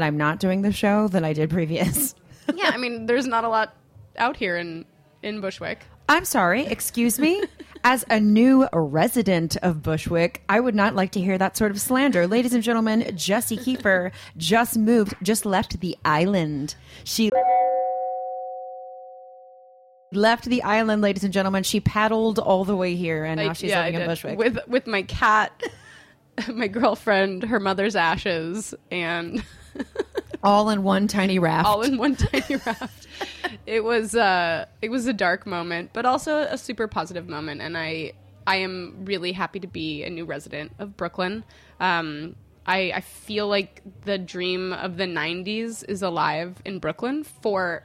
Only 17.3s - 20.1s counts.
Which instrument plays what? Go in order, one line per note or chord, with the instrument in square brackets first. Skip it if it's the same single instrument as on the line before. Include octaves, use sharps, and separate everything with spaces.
[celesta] C5 F#5